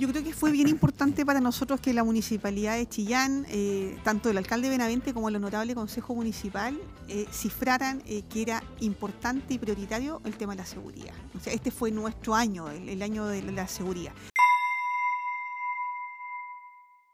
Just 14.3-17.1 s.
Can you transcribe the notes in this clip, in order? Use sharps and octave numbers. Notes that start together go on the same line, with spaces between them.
B5 C7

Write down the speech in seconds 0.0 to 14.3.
Yo creo que fue bien importante para nosotros que la municipalidad de Chillán, eh, tanto el alcalde Benavente como el honorable consejo municipal, eh, cifraran eh, que era importante y prioritario el tema de la seguridad. O sea, este fue nuestro año, el, el año de la seguridad.